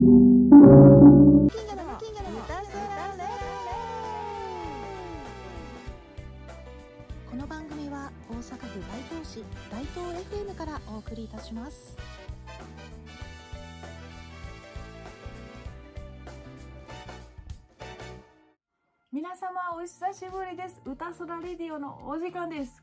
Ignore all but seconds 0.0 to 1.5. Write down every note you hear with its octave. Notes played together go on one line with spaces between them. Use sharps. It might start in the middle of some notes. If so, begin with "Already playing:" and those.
Already playing: E2 B2 G3
D4
C#2 C#3 G3 C#4
D4